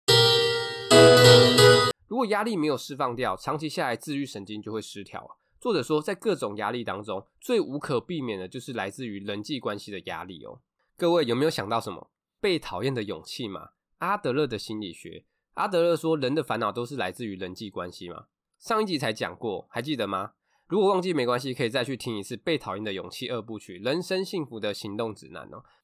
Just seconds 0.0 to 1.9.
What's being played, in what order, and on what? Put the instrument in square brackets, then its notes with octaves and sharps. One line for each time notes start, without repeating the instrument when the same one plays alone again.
[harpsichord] G4 A#4
B2 E4 G#4
B4
G4 A#4
G#4 B4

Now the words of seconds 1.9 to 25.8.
如果压力没有释放掉，长期下来自律神经就会失调啊。作者说，在各种压力当中，最无可避免的就是来自于人际关系的压力哦。各位有没有想到什么？被讨厌的勇气嘛？阿德勒的心理学，阿德勒说，人的烦恼都是来自于人际关系嘛。上一集才讲过，还记得吗？如果忘记没关系，可以再去听一次《被讨厌的勇气》二部曲《人生幸福的行动指南》哦，